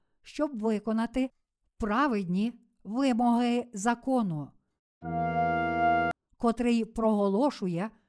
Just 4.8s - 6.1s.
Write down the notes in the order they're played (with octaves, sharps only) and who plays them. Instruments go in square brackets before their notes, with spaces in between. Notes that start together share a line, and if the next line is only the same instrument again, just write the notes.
[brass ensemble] E2 E3 A#3 F5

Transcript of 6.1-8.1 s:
котрий проголошує,